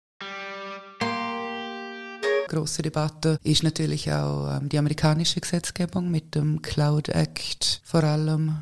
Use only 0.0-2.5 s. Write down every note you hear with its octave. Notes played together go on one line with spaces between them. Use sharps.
G3
A#3 G4 C6
G#4 A#4 C#5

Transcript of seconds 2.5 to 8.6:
Grosse Debatte ist natürlich auch ähm, die amerikanische Gesetzgebung mit dem Cloud Act vor allem,